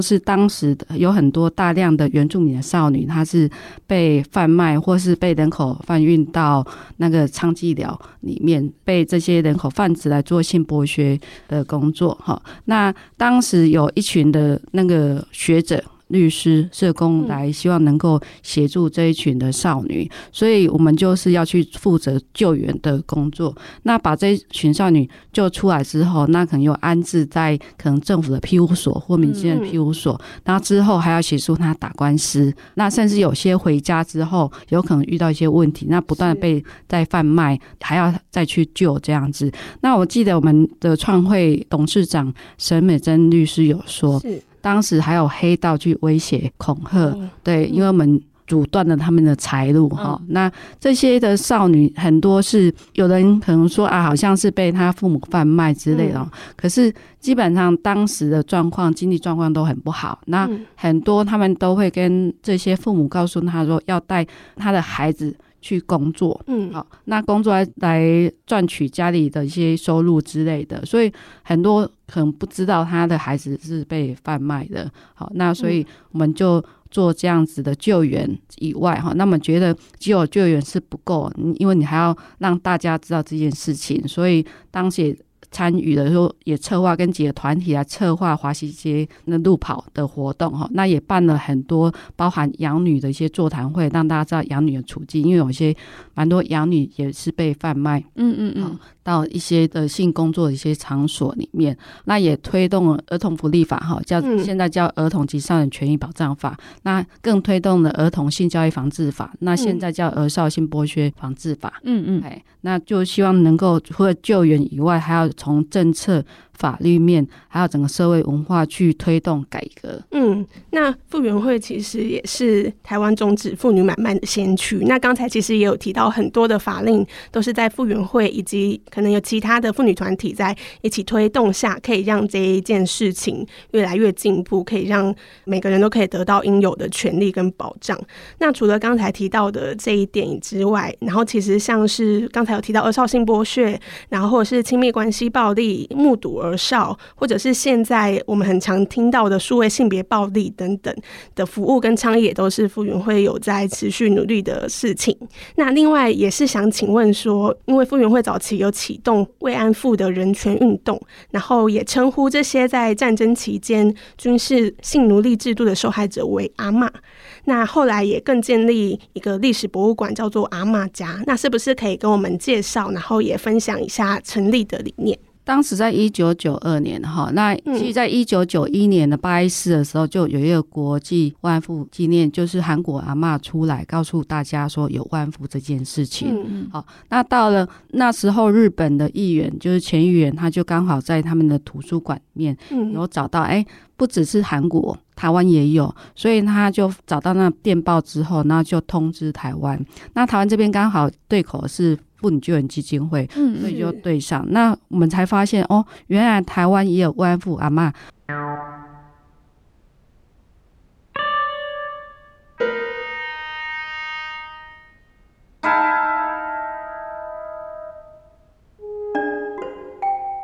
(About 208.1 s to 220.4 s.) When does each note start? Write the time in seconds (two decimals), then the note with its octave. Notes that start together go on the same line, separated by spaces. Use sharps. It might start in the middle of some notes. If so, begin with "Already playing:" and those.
208.29 D3
211.16 C#5 D5
212.60 D#4 A#4 B4
215.63 D#4 E4 F5 A5
218.81 G#4
219.15 D4 D5
219.58 F#4 C5
220.02 G5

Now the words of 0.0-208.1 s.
是当时有很多大量的原住民的少女，她是被贩卖或是被人口贩运到那个娼妓寮里面，被这些人口贩子来做性剥削的工作。哈，那当时有一群的那个学者。律师、社工来，希望能够协助这一群的少女，所以我们就是要去负责救援的工作。那把这一群少女救出来之后，那可能又安置在可能政府的庇护所或民间的庇护所，然后之后还要协助她打官司。那甚至有些回家之后，有可能遇到一些问题，那不断被再贩卖，还要再去救这样子。那我记得我们的创会董事长沈美珍律师有说。当时还有黑道去威胁恐吓，对，因为我们阻断了他们的财路哈。那这些的少女很多是有人可能说啊，好像是被他父母贩卖之类的，可是基本上当时的状况经济状况都很不好。那很多他们都会跟这些父母告诉他说，要带他的孩子。去工作，嗯，好，那工作来来赚取家里的一些收入之类的，所以很多可能不知道他的孩子是被贩卖的，好，那所以我们就做这样子的救援以外，哈，那么觉得只有救援是不够，因为你还要让大家知道这件事情，所以当时也。参与的时候也策划跟几个团体来策划华西街那路跑的活动哈，那也办了很多包含养女的一些座谈会，让大家知道养女的处境，因为有些蛮多养女也是被贩卖，嗯嗯嗯，到一些的性工作的一些场所里面，那也推动了儿童福利法哈，叫现在叫儿童及少年权益保障法，那更推动了儿童性教育防治法，那现在叫儿少性剥削防治法，嗯嗯，哎，那就希望能够除了救援以外，还要从政策。法律面，还有整个社会文化去推动改革。嗯，那妇援会其实也是台湾终止妇女买卖的先驱。那刚才其实也有提到很多的法令，都是在妇援会以及可能有其他的妇女团体在一起推动下，可以让这一件事情越来越进步，可以让每个人都可以得到应有的权利跟保障。那除了刚才提到的这一点之外，然后其实像是刚才有提到二少性剥削，然后或者是亲密关系暴力、目睹儿少，或者是现在我们很常听到的数位性别暴力等等的服务跟倡议，也都是妇援会有在持续努力的事情。那另外也是想请问说，因为妇援会早期有启动慰安妇的人权运动，然后也称呼这些在战争期间军事性奴隶制度的受害者为阿嬷。那后来也更建立一个历史博物馆，叫做阿嬷家。那是不是可以跟我们介绍，然后也分享一下成立的理念？当时在一九九二年哈，那其实在一九九一年的八一四的时候，就有一个国际慰安妇纪念，就是韩国阿嬷出来告诉大家说有慰安妇这件事情。嗯，好，那到了那时候，日本的议员就是前议员，他就刚好在他们的图书馆里面有找到，哎，不只是韩国，台湾也有，所以他就找到那电报之后，然后就通知台湾。那台湾这边刚好对口是。妇女救援基金会，所以就对上。嗯、那我们才发现哦，原来台湾也有慰安妇阿嬷